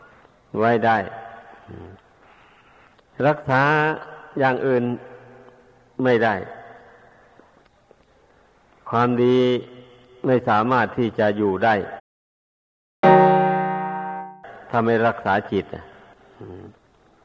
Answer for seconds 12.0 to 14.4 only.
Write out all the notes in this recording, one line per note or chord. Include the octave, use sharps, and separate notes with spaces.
D#3 F#3